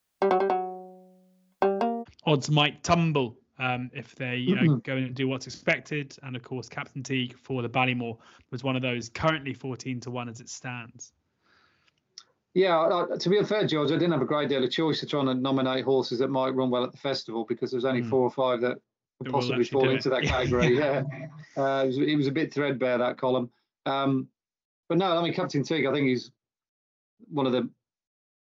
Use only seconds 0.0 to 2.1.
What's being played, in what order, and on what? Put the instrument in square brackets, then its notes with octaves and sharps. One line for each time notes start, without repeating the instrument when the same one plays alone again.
[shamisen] G3
F#3
G3
F#3
G3
A#3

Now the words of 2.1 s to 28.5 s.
odds might tumble um, if they you know, mm-hmm. go and do what's expected. And of course, Captain Teague for the Ballymore was one of those, currently 14 to 1 as it stands. Yeah, uh, to be fair, George, I didn't have a great deal of choice to try and nominate horses that might run well at the festival because there's only mm. four or five that could possibly fall into that category. yeah, uh, it, was, it, was, a bit threadbare that column. Um, but no, I mean Captain Teague, I think he's one of the